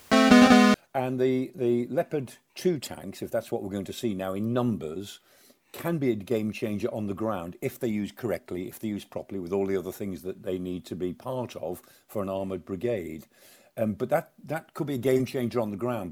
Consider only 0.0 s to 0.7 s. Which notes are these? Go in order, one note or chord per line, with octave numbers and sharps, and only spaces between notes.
A3 C4
G#3 B3
C4
G#3 B3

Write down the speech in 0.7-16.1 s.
And the, the Leopard 2 tanks, if that's what we're going to see now in numbers, can be a game changer on the ground if they use correctly, if they use properly, with all the other things that they need to be part of for an armoured brigade. Um, but that, that could be a game changer on the ground.